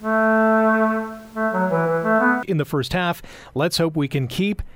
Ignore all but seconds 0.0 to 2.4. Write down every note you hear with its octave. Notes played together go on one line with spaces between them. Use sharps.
A3
A3
F#3
E3
E3
A3
B3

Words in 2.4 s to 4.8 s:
in the first half. Let's hope we can keep